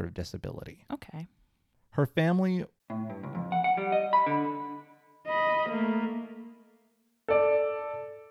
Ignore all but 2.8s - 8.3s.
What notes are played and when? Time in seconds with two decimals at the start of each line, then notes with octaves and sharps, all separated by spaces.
2.90 A2
3.10 G2
3.23 C#2
3.35 F2
3.52 F#5
3.64 F#5
3.77 G3
3.92 D#5
4.13 B5
4.26 D3
5.28 D#5 B5
5.69 A3 A#3
7.28 A4 D5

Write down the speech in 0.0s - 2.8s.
of disability. Okay. Her family